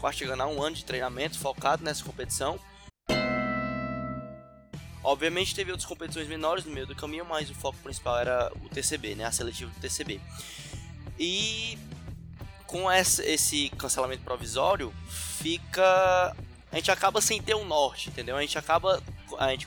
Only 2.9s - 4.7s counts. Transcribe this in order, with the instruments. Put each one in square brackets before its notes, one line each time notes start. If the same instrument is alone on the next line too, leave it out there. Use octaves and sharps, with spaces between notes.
[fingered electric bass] C2 G#3 B3 [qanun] C5 F#5 C6 [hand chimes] D#5 [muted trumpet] E5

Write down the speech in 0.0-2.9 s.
quase chegando a um ano de treinamento focado nessa competição.